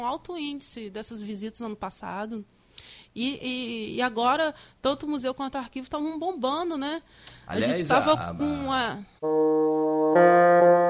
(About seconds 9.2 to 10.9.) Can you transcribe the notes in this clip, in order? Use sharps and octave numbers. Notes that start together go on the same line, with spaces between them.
D#3
F3
F3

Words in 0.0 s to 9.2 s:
alto índice dessas visitas ano passado. E, e, e agora, tanto o museu quanto o arquivo estavam bombando, né? Aliás, a gente estava com a,